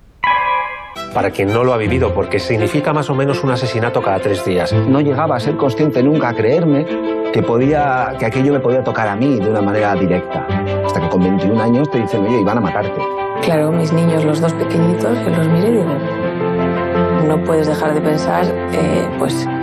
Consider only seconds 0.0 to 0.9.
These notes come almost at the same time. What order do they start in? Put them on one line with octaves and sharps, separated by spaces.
B5 G#5 D5 C5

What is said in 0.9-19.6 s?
para quien no lo ha vivido, porque significa más o menos un asesinato cada tres días. No llegaba a ser consciente nunca a creerme que, podía, que aquello me podía tocar a mí de una manera directa. Hasta que con 21 años te dicen, oye, iban a matarte. Claro, mis niños, los dos pequeñitos, que los miré y digo, no puedes dejar de pensar, eh, pues,